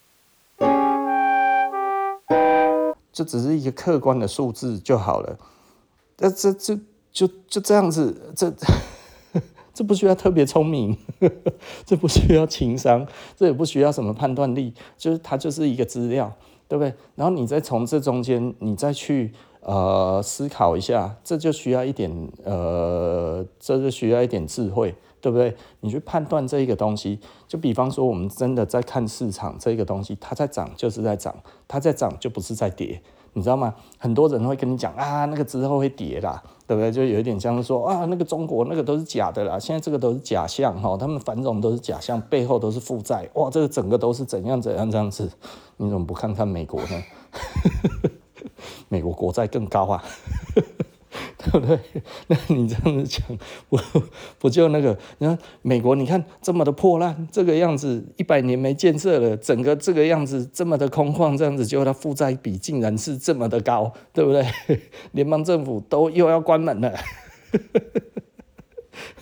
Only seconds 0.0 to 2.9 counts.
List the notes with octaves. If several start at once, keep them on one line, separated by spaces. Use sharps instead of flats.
C#4 G4 G#4 C#5
G5
G4
D#4 B4 G5